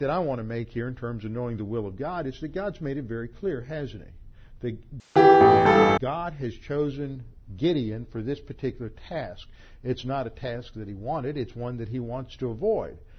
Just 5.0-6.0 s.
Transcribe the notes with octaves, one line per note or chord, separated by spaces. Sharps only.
E3 G4
A1
G2 A4